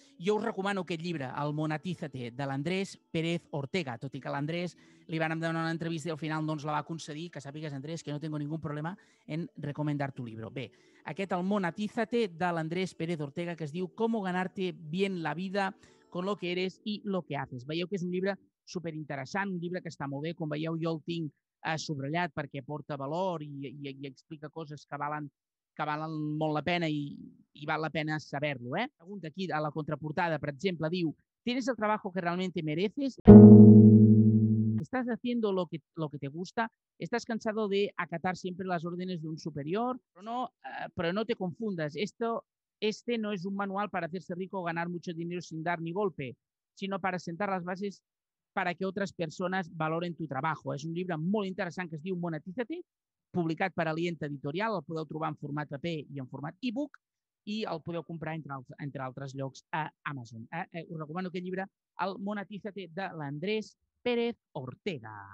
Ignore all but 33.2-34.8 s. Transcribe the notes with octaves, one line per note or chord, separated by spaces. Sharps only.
A2 G#3 A#3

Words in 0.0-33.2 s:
Jo us recomano aquest llibre, El Monatízate, de l'Andrés Pérez Ortega, tot i que l'Andrés li van demanar una entrevista i al final no ens la va concedir, que sàpigues, Andrés, que no tengo ningún problema en recomendar tu libro. Bé, aquest El Monatízate de l'Andrés Pérez Ortega, que es diu Cómo ganarte bien la vida con lo que eres i lo que haces. Veieu que és un llibre superinteressant, un llibre que està molt bé. Com veieu, jo el tinc ha subratllat perquè porta valor i, i, i explica coses que valen, que valen molt la pena i, i val la pena saber-lo. Eh? Pregunta aquí a la contraportada, per exemple, diu ¿Tienes el trabajo que realmente mereces?